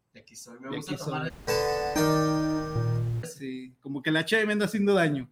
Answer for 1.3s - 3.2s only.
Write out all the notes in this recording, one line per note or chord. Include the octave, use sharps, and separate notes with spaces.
D3 B3 A5
D#3 D#4 D5 G5
A#2